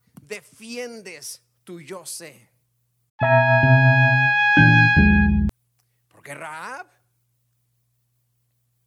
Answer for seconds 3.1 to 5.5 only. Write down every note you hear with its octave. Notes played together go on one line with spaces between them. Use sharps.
B2 E5 G#5 A#5
C3
A#2 E3 D4 G6
A#1 D#2 G#3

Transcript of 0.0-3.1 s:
defiendes tu yo sé?